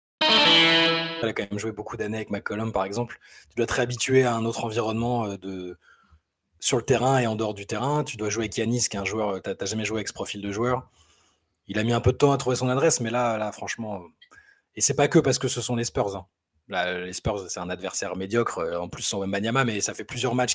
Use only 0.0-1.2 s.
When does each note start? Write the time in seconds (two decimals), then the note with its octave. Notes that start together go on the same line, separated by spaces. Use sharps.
0.22 D#4
0.29 A3
0.37 D4
0.45 E3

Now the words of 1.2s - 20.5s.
Il a quand même joué beaucoup d'années avec McCollum, par exemple. Tu dois te réhabituer à un autre environnement euh, de sur le terrain et en dehors du terrain. Tu dois jouer avec Yanis, qui est un joueur. Euh, n'as jamais joué avec ce profil de joueur. Il a mis un peu de temps à trouver son adresse, mais là, là, franchement, et c'est pas que parce que ce sont les Spurs. Hein. les Spurs, c'est un adversaire médiocre, en plus sans Wembanyama, mais ça fait plusieurs matchs